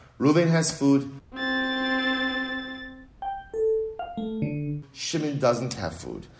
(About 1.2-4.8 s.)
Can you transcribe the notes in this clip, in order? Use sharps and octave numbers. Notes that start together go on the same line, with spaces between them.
C4 A6
G5
A4
F5
A3
D3